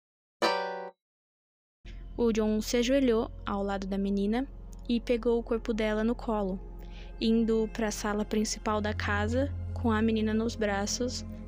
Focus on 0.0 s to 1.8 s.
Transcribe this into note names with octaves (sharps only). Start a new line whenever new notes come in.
F#3 C4 G4 B4 D5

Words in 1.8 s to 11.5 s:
o John se ajoelhou ao lado da menina e pegou o corpo dela no colo, indo para a sala principal da casa com a menina nos braços